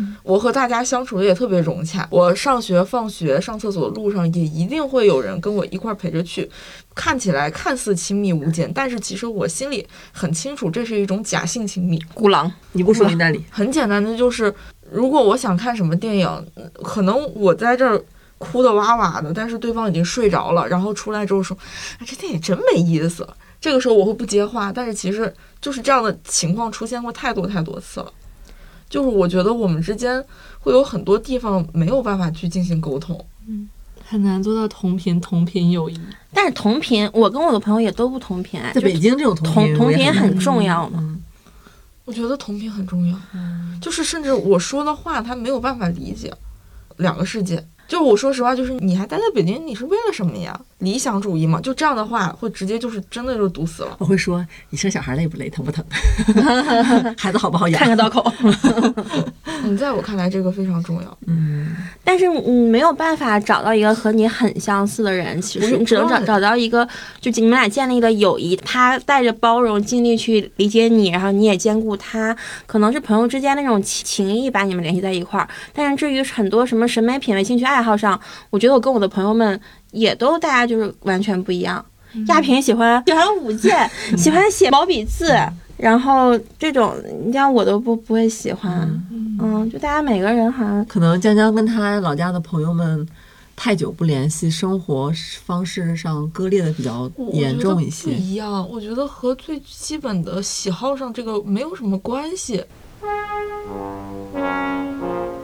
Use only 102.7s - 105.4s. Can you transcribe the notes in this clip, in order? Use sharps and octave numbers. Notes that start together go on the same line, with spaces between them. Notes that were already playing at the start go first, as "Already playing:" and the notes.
G#4
G2
F#2 C4 C#4
A#2 C#3 F3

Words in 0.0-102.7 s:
我和大家相处的也特别融洽。我上学、放学、上厕所的路上也一定会有人跟我一块儿陪着去。看起来看似亲密无间，但是其实我心里很清楚，这是一种假性亲密。孤狼，你不说你那里，很简单的就是，如果我想看什么电影，嗯可能我在这儿哭的哇哇的，但是对方已经睡着了，然后出来之后说：“啊，这电影真没意思。”这个时候我会不接话，但是其实就是这样的情况出现过太多太多次了。就是我觉得我们之间会有很多地方没有办法去进行沟通。嗯很难做到同频同频友谊。但是同频，我跟我的朋友也都不同频，在北京这种同同频同频很重要吗。嗯，我觉得同频很重要，就是甚至我说的话他没有办法理解，两个世界。就是我说实话，就是你还待在北京，你是为了什么呀？理想主义嘛，就这样的话会直接就是真的就堵死了。我会说你生小孩累不累，疼不疼，孩子好不好养看？个刀口。嗯，在我看来这个非常重要。嗯，但是你没有办法找到一个和你很相似的人，其实你只能找找到一个，就你们俩建立的友谊，他带着包容，尽力去理解你，然后你也兼顾他，可能是朋友之间那种情情谊把你们联系在一块儿。但是至于很多什么审美、品味、兴趣爱好上，我觉得我跟我的朋友们也都大家就是完全不一样。亚萍喜欢喜欢舞剑， 喜欢写毛笔字，然后这种你像我都不不会喜欢，嗯，就大家每个人好像可能江江跟他老家的朋友们太久不联系，生活方式上割裂的比较严重一些不。一样，我觉得和最基本的喜好上这个没有什么关系。